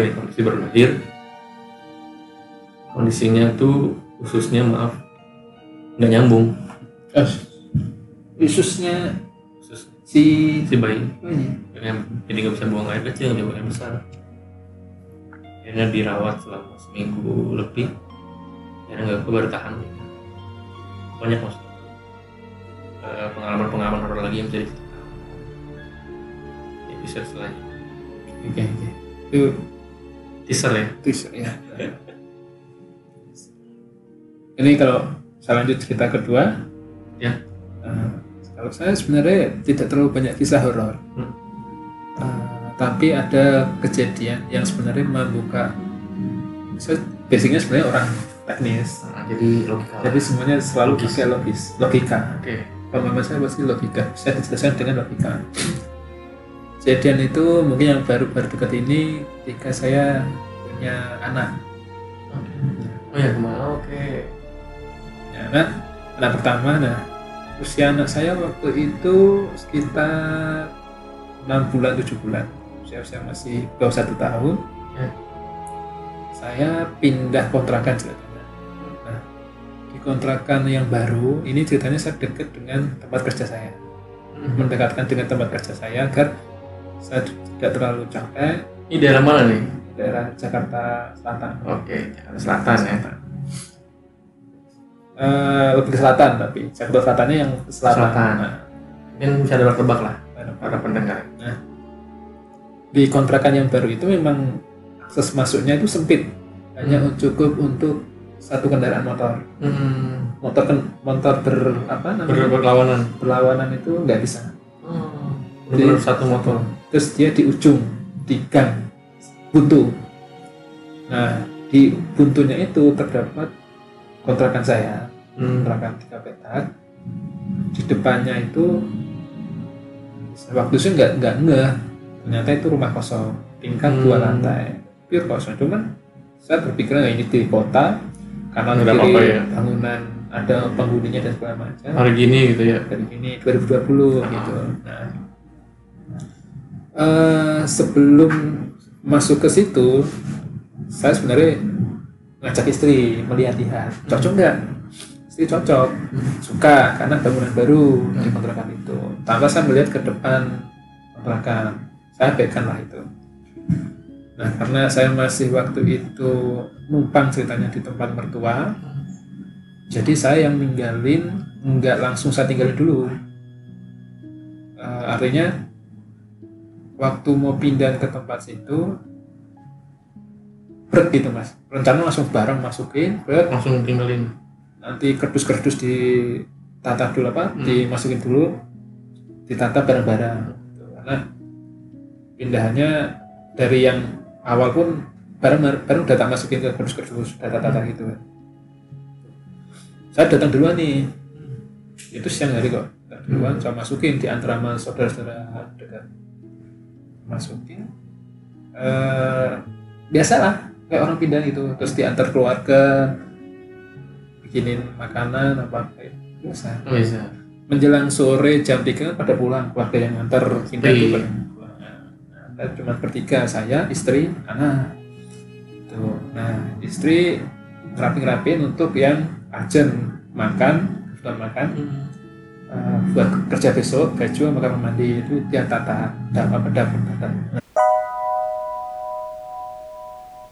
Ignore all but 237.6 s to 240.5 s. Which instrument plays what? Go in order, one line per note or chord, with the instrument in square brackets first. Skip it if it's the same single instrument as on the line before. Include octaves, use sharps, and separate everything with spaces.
[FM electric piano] D#5 F#5 B5